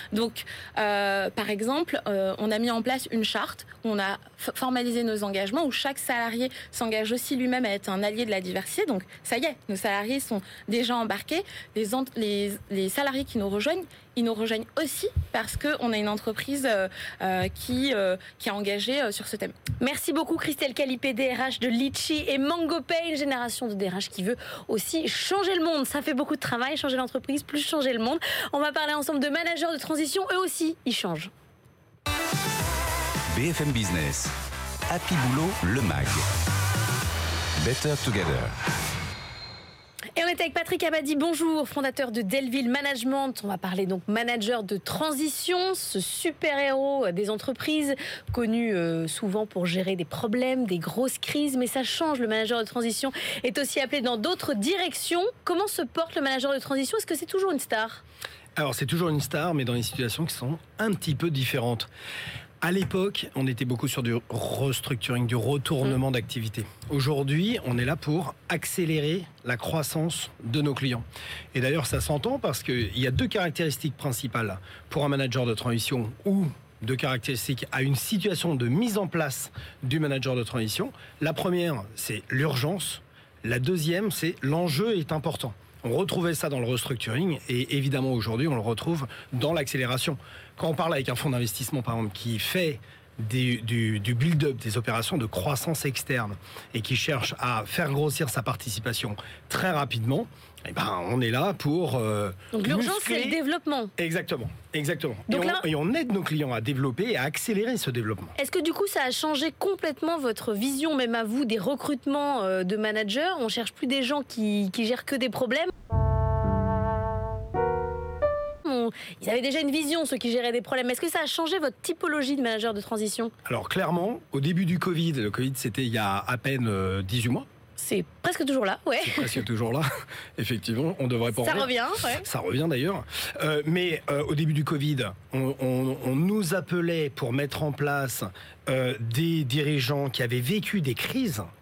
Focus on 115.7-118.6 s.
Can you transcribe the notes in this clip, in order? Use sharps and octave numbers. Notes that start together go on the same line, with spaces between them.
F#1 C2 A3
A1 G2
D#2 F#4 A#4 B4
D5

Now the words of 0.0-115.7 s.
Donc, euh, par exemple, euh, on a mis en place une charte, on a formalisé nos engagements où chaque salarié s'engage aussi lui-même à être un allié de la diversité. Donc, ça y est, nos salariés sont déjà embarqués. Les salariés qui nous rejoignent, ils nous rejoignent aussi parce qu'on a une entreprise euh, euh, qui, euh, qui est engagée sur ce thème. Merci beaucoup Christelle Calipé, DRH de Litchi et MangoPay, une génération de DRH qui veut aussi changer le monde. Ça fait beaucoup de travail, changer l'entreprise, plus changer le monde. On va parler ensemble de managers de transition, eux aussi, ils changent. BFM Business, Happy Boulot, le MAG. Better Together. Et on est avec Patrick Abadi, bonjour, fondateur de Delville Management. On va parler donc manager de transition, ce super-héros des entreprises, connu euh, souvent pour gérer des problèmes, des grosses crises, mais ça change. Le manager de transition est aussi appelé dans d'autres directions. Comment se porte le manager de transition? Est-ce que c'est toujours une star? Alors c'est toujours une star, mais dans des situations qui sont un petit peu différentes. À l'époque, on était beaucoup sur du restructuring, du retournement mmh. d'activité. Aujourd'hui, on est là pour accélérer la croissance de nos clients. Et d'ailleurs, ça s'entend parce qu'il y a deux caractéristiques principales pour un manager de transition ou deux caractéristiques à une situation de mise en place du manager de transition. La première, c'est l'urgence. La deuxième, c'est l'enjeu est important. On retrouvait ça dans le restructuring et évidemment aujourd'hui on le retrouve dans l'accélération. Quand on parle avec un fonds d'investissement par exemple qui fait du, du build-up, des opérations de croissance externe et qui cherche à faire grossir sa participation très rapidement, eh ben, on est là pour. Euh, Donc l'urgence, c'est le développement. Exactement, exactement. Donc et, on, là... et, on, aide nos clients à développer et à accélérer ce développement. Est-ce que du coup, ça a changé complètement votre vision, même à vous, des recrutements euh, de managers? On cherche plus des gens qui, qui gèrent que des problèmes.